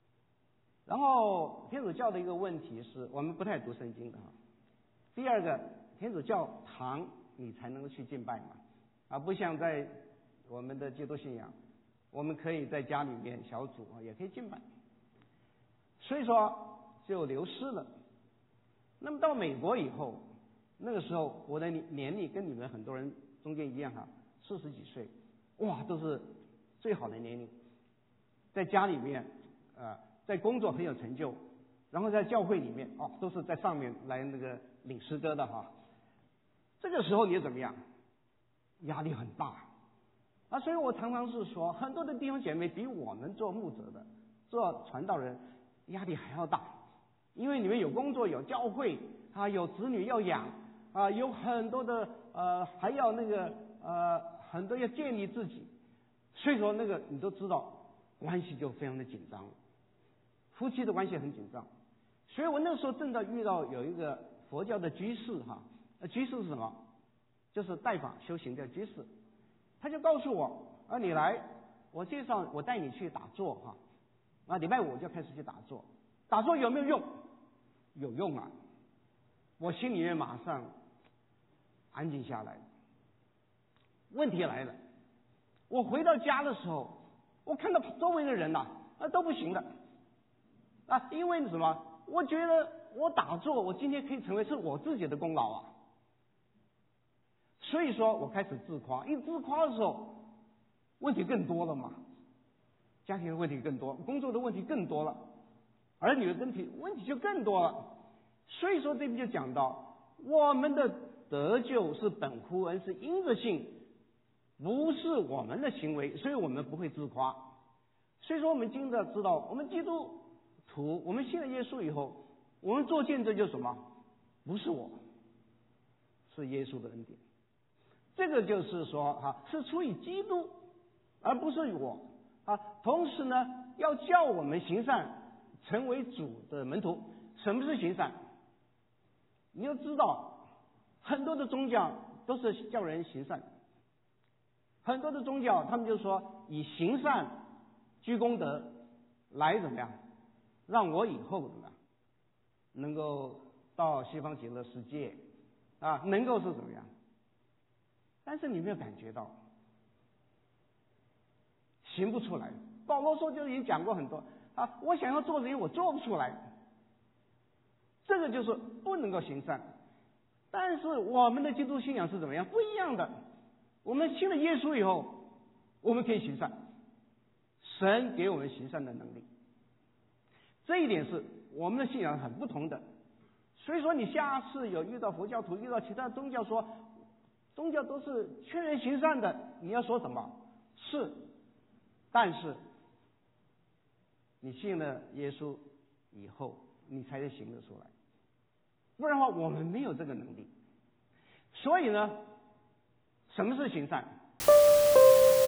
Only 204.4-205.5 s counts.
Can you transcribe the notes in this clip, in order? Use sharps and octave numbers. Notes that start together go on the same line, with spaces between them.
D5
C5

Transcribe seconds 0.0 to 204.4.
然后天主教的一个问题是我们不太读圣经的哈。第二个，天主教堂。你才能够去敬拜嘛，啊，不像在我们的基督信仰，我们可以在家里面小组啊，也可以敬拜，所以说就流失了。那么到美国以后，那个时候我的年龄跟你们很多人中间一样哈，四十几岁，哇，都是最好的年龄，在家里面啊，在工作很有成就，然后在教会里面哦，都是在上面来那个领诗歌的哈。这个时候你怎么样？压力很大啊！所以我常常是说，很多的弟兄姐妹比我们做牧者的、做传道人压力还要大，因为你们有工作、有教会啊，有子女要养啊，有很多的呃，还要那个呃，很多要建立自己，所以说那个你都知道，关系就非常的紧张，夫妻的关系很紧张。所以我那时候正在遇到有一个佛教的居士哈。呃，居士是什么？就是代法修行的居士，他就告诉我啊，你来，我介绍，我带你去打坐哈。啊，礼拜五就开始去打坐，打坐有没有用？有用啊！我心里面马上安静下来。问题来了，我回到家的时候，我看到周围的人呐，啊都不行的啊，因为什么？我觉得我打坐，我今天可以成为是我自己的功劳啊。所以说我开始自夸，一自夸的时候，问题更多了嘛，家庭的问题更多，工作的问题更多了，儿女的问题问题就更多了。所以说这边就讲到，我们的得救是本乎恩，是因着信，不是我们的行为，所以我们不会自夸。所以说我们今着知道，我们基督徒，我们信了耶稣以后，我们做见证就是什么？不是我，是耶稣的恩典。这个就是说，哈，是出于基督，而不是我啊。同时呢，要叫我们行善，成为主的门徒。什么是行善？你要知道，很多的宗教都是叫人行善，很多的宗教，他们就说以行善居功德来怎么样，让我以后怎么样，能够到西方极乐世界啊，能够是怎么样？但是你没有感觉到，行不出来。保罗说就已经讲过很多啊，我想要做人，我做不出来，这个就是不能够行善。但是我们的基督信仰是怎么样？不一样的。我们信了耶稣以后，我们可以行善，神给我们行善的能力。这一点是我们的信仰很不同的。所以说，你下次有遇到佛教徒、遇到其他宗教说宗教都是劝人行善的，你要说什么？是，但是你信了耶稣以后，你才能行得出来。不然的话，我们没有这个能力。所以呢，什么是行善